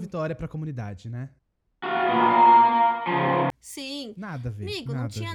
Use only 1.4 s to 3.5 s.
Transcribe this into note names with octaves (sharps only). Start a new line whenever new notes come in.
F#4 F5
A#2 B3
F5 A#5
C#3 F3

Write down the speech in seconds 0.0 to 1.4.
vitória pra comunidade, né?